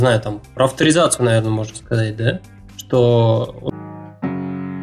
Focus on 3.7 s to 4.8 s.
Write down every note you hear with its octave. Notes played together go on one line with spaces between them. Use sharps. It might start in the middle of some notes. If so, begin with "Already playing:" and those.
Already playing: G#2 D#3 F#3
F#2 C#3 F#3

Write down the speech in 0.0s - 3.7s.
знаю, там про авторизацию, наверное, можно сказать, да? Что у